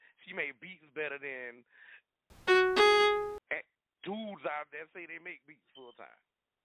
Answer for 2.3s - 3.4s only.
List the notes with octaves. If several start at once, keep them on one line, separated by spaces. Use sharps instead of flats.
F#4
G#4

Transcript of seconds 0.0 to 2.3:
She made beats better than